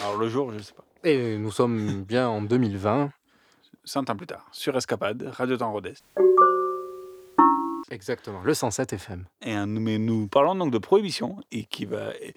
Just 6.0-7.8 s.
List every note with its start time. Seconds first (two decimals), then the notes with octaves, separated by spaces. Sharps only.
6.17 F#4 G4 D5
6.37 C5 D6
7.38 C#4 D4 E4 A#5 C#6 E6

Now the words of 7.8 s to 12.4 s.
Exactement, le 107 FM. Et mais nous parlons donc de prohibition, et qui va,